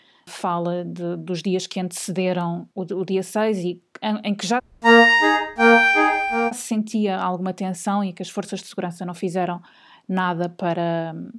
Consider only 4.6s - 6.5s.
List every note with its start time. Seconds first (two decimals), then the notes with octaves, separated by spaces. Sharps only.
4.84 A#3 A#5
5.21 D#4 G#4
5.58 A#3 G5
5.95 D#4 G#4
6.32 A#3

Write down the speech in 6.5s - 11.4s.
se sentia alguma tensão e que as forças de segurança não fizeram nada para,